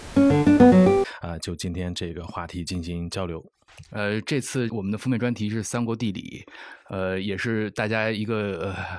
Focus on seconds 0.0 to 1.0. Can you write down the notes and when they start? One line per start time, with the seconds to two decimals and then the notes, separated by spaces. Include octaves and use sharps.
0.16 C#4
0.30 D3
0.47 D4
0.60 B3
0.72 F#3
0.86 G4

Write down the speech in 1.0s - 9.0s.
啊就今天这个话题进行交流。呃，这次我们的封面专题是三国地理，呃，也是大家一个